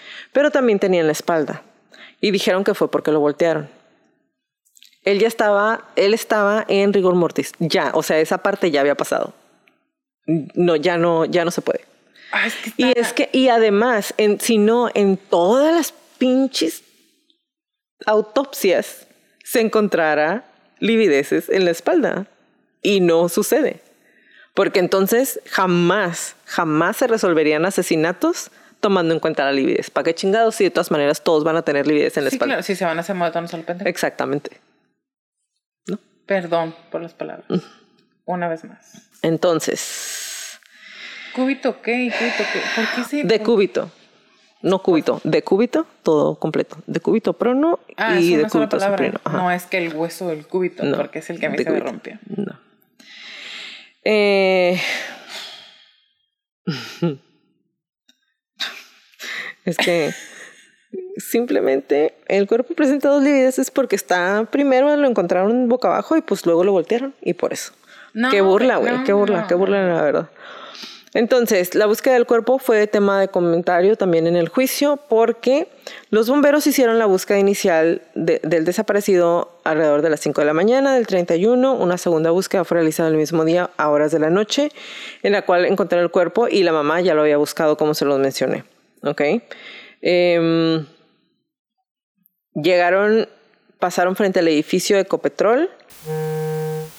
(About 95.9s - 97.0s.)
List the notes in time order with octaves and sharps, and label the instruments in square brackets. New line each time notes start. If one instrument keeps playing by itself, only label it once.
[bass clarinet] D#3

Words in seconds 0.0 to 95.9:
pero también tenía en la espalda. Y dijeron que fue porque lo voltearon. Él ya estaba, él estaba en rigor mortis, ya, o sea, esa parte ya había pasado. No, ya no, ya no se puede. Ah, es que Y es que, y además, en, si no, en todas las pinches autopsias se encontrara livideces en la espalda. Y no sucede. Porque entonces jamás, jamás se resolverían asesinatos tomando en cuenta la lividez. ¿Para qué chingados? Si de todas maneras todos van a tener lividez en la Sí, espalda. claro, si se van a hacer maratones al pendejo. Exactamente. Perdón por las palabras. Una vez más. Entonces, ¿Cúbito qué? ¿Cúbito qué? ¿Por qué se...? de cúbito. No cúbito, de cúbito, todo completo. De cúbito prono Ah, y es de cúbito. Ajá. No es que el hueso del cúbito, No, porque es el que a mí se me rompió. No. Eh, es que simplemente el cuerpo presenta dos livideces porque está primero lo encontraron boca abajo y pues luego lo voltearon y por eso. No, qué burla, güey, no, qué burla, no, qué burla la verdad. Entonces, la búsqueda del cuerpo fue tema de comentario también en el juicio porque los bomberos hicieron la búsqueda inicial de- del desaparecido alrededor de las 5 de la mañana del 31. Una segunda búsqueda fue realizada el mismo día a horas de la noche, en la cual encontraron el cuerpo y la mamá ya lo había buscado como se los mencioné. ¿Ok? Em, llegaron, pasaron frente al edificio de Ecopetrol.